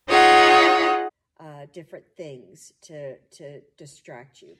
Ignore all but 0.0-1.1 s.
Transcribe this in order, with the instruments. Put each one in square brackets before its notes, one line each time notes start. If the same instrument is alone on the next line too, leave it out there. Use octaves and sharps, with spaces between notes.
[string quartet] D#4 F4 G#4 C#5 F#5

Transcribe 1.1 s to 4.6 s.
uh, different things to to distract you.